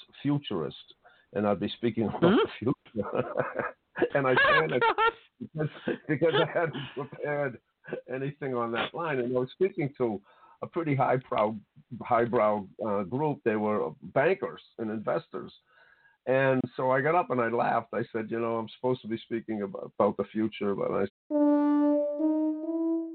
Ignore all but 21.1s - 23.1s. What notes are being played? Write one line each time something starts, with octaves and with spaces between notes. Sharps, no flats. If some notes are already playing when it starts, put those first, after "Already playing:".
D4
D#4
E4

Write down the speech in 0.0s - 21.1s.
futurist, and I'd be speaking about the future, and I panicked because, because I hadn't prepared anything on that line, and I was speaking to a pretty highbrow, highbrow uh, group. They were bankers and investors. And so I got up and I laughed. I said, you know, I'm supposed to be speaking about, about the future, but I